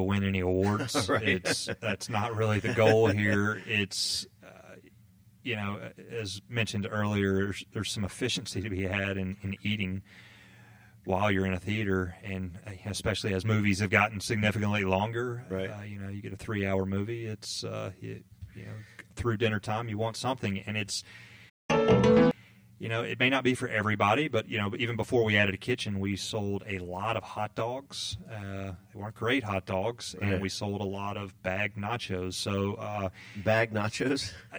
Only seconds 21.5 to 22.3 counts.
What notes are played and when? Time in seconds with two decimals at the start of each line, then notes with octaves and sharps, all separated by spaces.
21.70 A#3 C#4 D4 A4
21.88 B1 G2
22.04 A3 B4
22.16 E3 B3 C4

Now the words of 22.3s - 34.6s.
you know, it may not be for everybody, but you know, even before we added a kitchen, we sold a lot of hot dogs. Uh, they weren't great hot dogs, and we sold a lot of bag nachos. So, uh, Bag nachos,